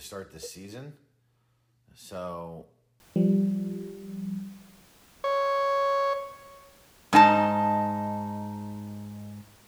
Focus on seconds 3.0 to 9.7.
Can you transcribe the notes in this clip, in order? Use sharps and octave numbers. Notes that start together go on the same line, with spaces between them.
F3 G3
C#5
G#2 D#4 G#5 A5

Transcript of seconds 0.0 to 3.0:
start the season. So